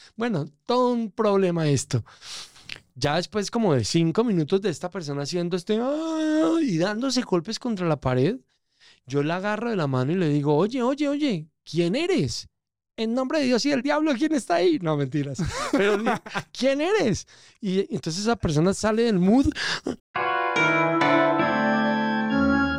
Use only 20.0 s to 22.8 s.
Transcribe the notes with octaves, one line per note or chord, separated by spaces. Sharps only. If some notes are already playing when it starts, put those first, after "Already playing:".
F4 F#4 B4 D5 G#5
D#3 E4 A#4
D3 B4 C5 E5 F#5 A5
A3 C4 E4 D5 G5 A5 G#6
D#2 C#4 F6 G#6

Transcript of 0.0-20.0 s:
Bueno, todo un problema esto. Ya después como de cinco minutos de esta persona haciendo este "Ah", y dándose golpes contra la pared, yo la agarro de la mano y le digo, oye, oye, oye, ¿quién eres? En nombre de Dios y del diablo, ¿quién está ahí? No, mentiras. Pero, ¿quién eres? Y entonces esa persona sale del mood.